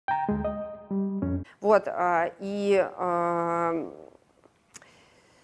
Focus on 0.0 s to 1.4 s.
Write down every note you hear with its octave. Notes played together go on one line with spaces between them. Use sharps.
G5 A#5
D2 G#3
D#5
G3
F2 C#4